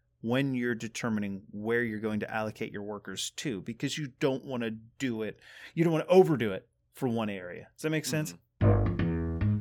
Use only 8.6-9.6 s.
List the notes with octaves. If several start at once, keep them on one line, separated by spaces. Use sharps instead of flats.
G1
F2
E2
G#2